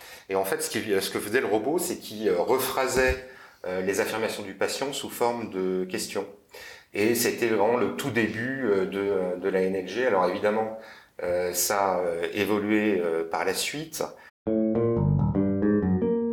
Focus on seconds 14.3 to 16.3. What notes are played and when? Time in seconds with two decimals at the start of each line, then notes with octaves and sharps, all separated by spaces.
14.47 A2
14.75 A#2
14.97 G1
15.19 D#1
15.35 G2
15.62 G#2
15.82 F#2
16.02 A#3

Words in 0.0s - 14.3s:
Et en fait, ce, que faisait le robot, c'est qu'il euh, rephrasait euh, les affirmations du patient sous forme de questions. Et c'était vraiment le tout début de, de la NLG. Alors évidemment, ça a évolué par la suite.